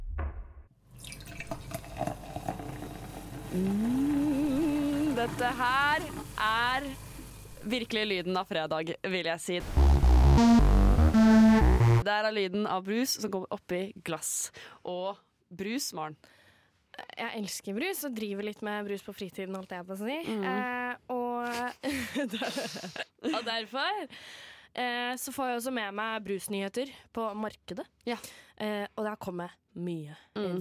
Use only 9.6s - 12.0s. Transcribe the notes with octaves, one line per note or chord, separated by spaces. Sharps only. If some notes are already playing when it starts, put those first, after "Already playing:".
C#2
B1
C#2
A#3
G1
D#2
A3
B1
A#2